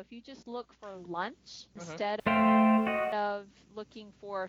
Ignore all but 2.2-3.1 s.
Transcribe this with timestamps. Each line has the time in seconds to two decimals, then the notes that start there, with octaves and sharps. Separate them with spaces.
2.26 A3 C5 E5 F5 G5
2.87 F#4 D#5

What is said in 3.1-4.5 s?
of looking for